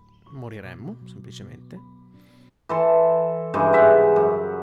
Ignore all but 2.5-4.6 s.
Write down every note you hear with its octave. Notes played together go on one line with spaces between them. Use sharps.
E3 A4 C6
G2 C#3 E3 G#3
G#2 E5 F#5
F#2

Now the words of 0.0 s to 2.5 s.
moriremmo semplicemente.